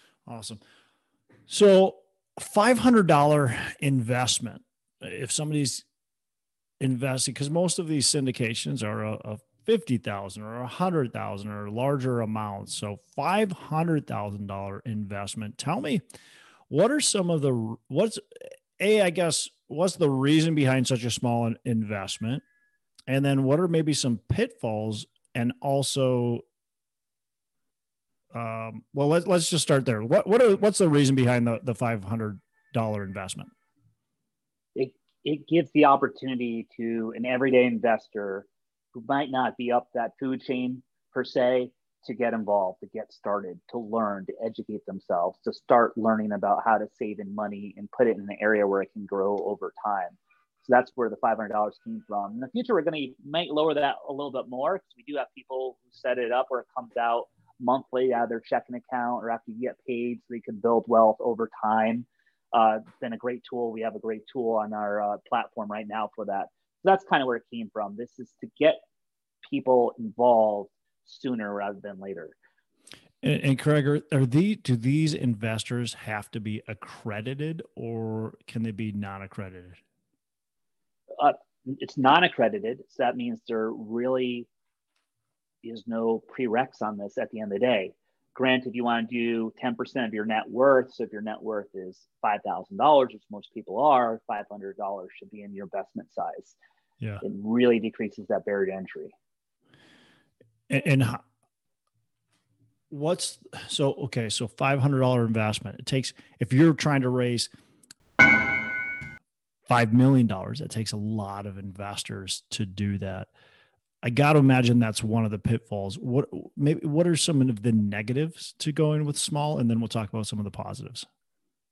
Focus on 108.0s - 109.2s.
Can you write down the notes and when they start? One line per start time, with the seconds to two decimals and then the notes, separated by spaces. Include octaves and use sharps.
108.19 F#6 C7 C#7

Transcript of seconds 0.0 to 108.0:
Awesome. So, $500 investment. If somebody's investing, because most of these syndications are a, a 50,000 or a hundred thousand or larger amounts. So $500,000 investment. Tell me, what are some of the what's a I guess what's the reason behind such a small investment, and then what are maybe some pitfalls and also um, well let, let's just start there. What what are, what's the reason behind the, the $500 investment? It, it gives the opportunity to an everyday investor who might not be up that food chain per se to get involved, to get started, to learn, to educate themselves, to start learning about how to save in money and put it in an area where it can grow over time. So that's where the $500 came from. In the future, we're going to might lower that a little bit more because we do have people who set it up where it comes out monthly out of their checking account or after you get paid so they can build wealth over time. Uh, it's been a great tool. We have a great tool on our uh, platform right now for that. So that's kind of where it came from. This is to get people involved sooner rather than later. And, and Craig, are, are the do these investors have to be accredited or can they be non-accredited? Uh, it's non-accredited, so that means there really is no prereqs on this at the end of the day. Granted, you want to do 10% of your net worth. So if your net worth is $5,000, which most people are, $500 should be in your investment size. Yeah. It really decreases that barrier to entry and, and what's so okay so $500 investment it takes if you're trying to raise